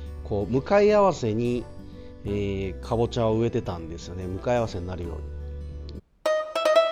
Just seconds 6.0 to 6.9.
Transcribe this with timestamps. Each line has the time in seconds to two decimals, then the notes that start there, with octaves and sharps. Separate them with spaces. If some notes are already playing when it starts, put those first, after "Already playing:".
6.26 D#5
6.55 E5
6.65 D#5
6.76 E5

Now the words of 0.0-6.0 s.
こう向かい合わせに、えー、かぼちゃを植えてたんですよね。向かい合わせになるように。